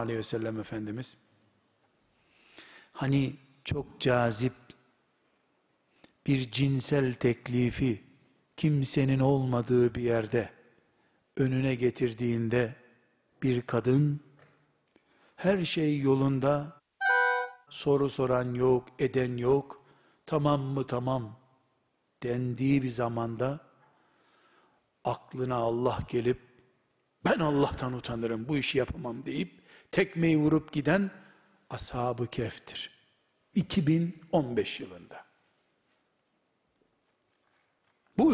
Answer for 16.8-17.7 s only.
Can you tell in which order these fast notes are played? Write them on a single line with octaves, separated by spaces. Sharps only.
G5 F#5 B4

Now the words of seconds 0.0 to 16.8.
aleyhi ve sellem Efendimiz? Hani çok cazip bir cinsel teklifi kimsenin olmadığı bir yerde önüne getirdiğinde bir kadın her şey yolunda